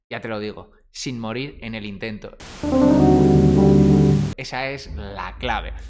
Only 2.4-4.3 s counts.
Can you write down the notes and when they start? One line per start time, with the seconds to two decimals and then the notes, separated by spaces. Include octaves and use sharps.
2.63 D#2 D4
2.72 C4
2.81 D3 G3 D4
2.90 D#4
3.00 D#2 F#4
3.18 D3 G3
3.35 D#2
3.54 D3 G3
3.72 D#2
3.90 D3 G3
4.08 A2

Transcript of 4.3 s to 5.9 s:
Esa es la clave.